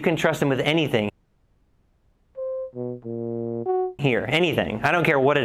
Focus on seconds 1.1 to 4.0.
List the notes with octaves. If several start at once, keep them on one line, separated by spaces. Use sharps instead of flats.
C5
B2
A#2
F#4